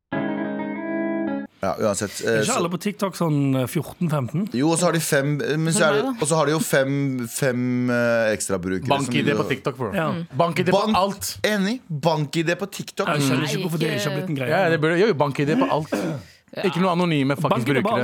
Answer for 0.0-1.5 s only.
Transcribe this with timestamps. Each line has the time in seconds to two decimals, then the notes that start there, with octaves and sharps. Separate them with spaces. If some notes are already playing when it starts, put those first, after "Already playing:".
0.13 D#3 G#3 C#4 E4
0.28 D#4
0.37 E4
0.45 D#4
0.59 D#4
0.75 E4
1.27 C#4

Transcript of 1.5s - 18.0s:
Ja uansett. Er eh, ikke alle på TikTok sånn eh, 14-15? Jo, og så har de fem men så er det. Og så har de jo fem, fem uh, ekstrabrukere. Bank-ID på TikTok, bro. Ja. Bank-ID på Bank- alt. Enig. Bank-ID på TikTok. Jeg skjønner ikke hvorfor det ikke har blitt en greie. Ja, det burde, jo, bank-ID på alt. Ikke noe anonyme fuckings er bare brukere.